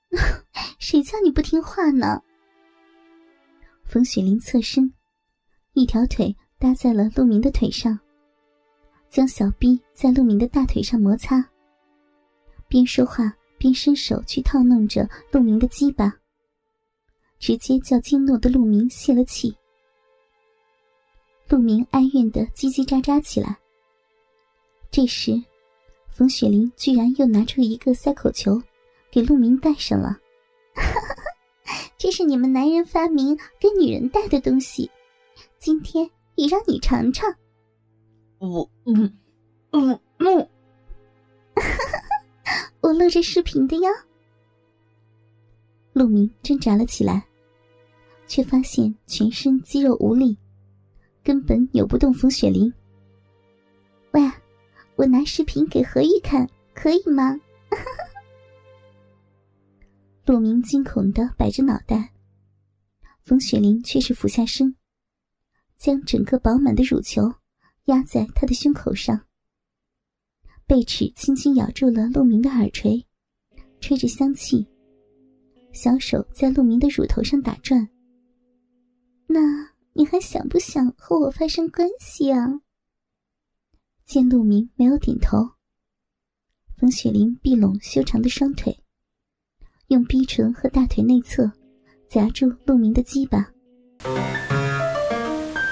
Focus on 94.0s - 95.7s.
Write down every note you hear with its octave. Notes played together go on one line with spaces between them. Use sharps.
C3
C2
A6
C#3
E5
D5
A#3
D#4
G6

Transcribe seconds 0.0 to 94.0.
谁叫你不听话呢？冯雪玲侧身，一条腿搭在了陆明的腿上，将小臂在陆明的大腿上摩擦，边说话边伸手去套弄着陆明的鸡巴。直接叫惊怒的陆明泄了气。陆明哀怨的叽叽喳喳起来。这时，冯雪玲居然又拿出一个塞口球，给陆明戴上了。这是你们男人发明给女人戴的东西，今天也让你尝尝。我，嗯，嗯，嗯，录着视频的呀。陆明挣扎了起来，却发现全身肌肉无力，根本扭不动冯雪玲。喂，我拿视频给何玉看，可以吗？陆明惊恐的摆着脑袋，冯雪玲却是俯下身，将整个饱满的乳球压在他的胸口上，贝齿轻轻咬住了陆明的耳垂，吹着香气，小手在陆明的乳头上打转。那你还想不想和我发生关系啊？见陆明没有点头，冯雪玲闭拢修长的双腿。用逼唇和大腿内侧夹住陆明的鸡巴，